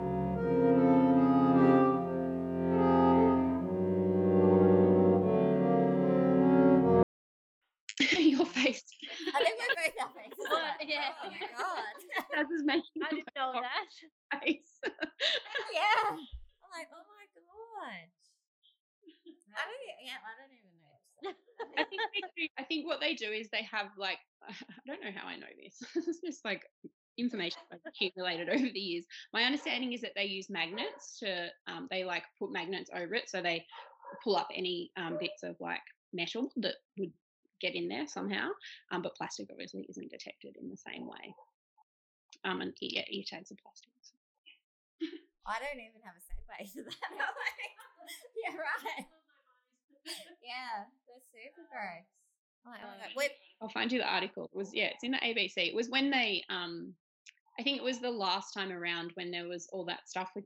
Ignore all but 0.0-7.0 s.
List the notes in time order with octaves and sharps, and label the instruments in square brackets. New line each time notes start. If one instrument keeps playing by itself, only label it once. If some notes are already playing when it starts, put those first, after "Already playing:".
Already playing: [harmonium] D2 C#3 F#3
F2 C#3 F3 A#4
A4
G#4
G4
F2 C3 F3
A4
G#4
A4
G#4
D#4
E4
G2 D#3 F#3
D4
D#4
C#4
D4
B3
C4
A#3
F2 D3 F#3 A3
A#3
C4
C#4
E2 B2 F#3 A#3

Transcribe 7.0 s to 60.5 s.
your face. I think we're both our faces. What? Yeah. Oh my god. That is making I didn't know that. face. yeah. I'm like, oh my god. I don't. Yeah, I don't even know. I think do, I think what they do is they have like I don't know how I know this. it's just like information I've accumulated over the years. My understanding is that they use magnets to um, they like put magnets over it, so they pull up any um, bits of like metal that would get in there somehow. Um, but plastic obviously isn't detected in the same way. Um, and yeah, ear tags are plastic. so. I don't even have a segue to that. Like, yeah, right. Yeah, they're super gross. Oh my god. Wait, I'll find you the article. It was yeah, it's in the ABC. It was when they um I think it was the last time around when there was all that stuff with